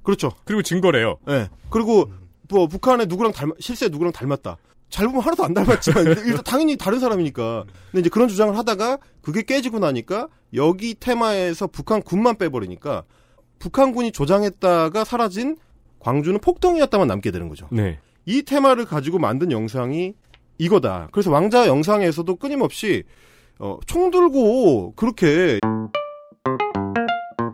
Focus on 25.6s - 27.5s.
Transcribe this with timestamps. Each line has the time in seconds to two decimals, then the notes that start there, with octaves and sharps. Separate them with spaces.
25.63 A2
25.95 D5
26.46 C3
26.60 G#4
26.75 G2
26.96 A#3
27.08 F5
27.39 A#2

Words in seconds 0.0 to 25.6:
그렇죠. 그리고 증거래요. 네. 그리고 뭐 북한에 누구랑 닮 실제 누구랑 닮았다. 잘 보면 하나도 안 닮았지만 일단 당연히 다른 사람이니까. 근데 이제 그런 주장을 하다가 그게 깨지고 나니까 여기 테마에서 북한 군만 빼버리니까 북한군이 조장했다가 사라진 광주는 폭동이었다만 남게 되는 거죠. 네. 이 테마를 가지고 만든 영상이 이거다. 그래서 왕자 영상에서도 끊임없이 어, 총 들고 그렇게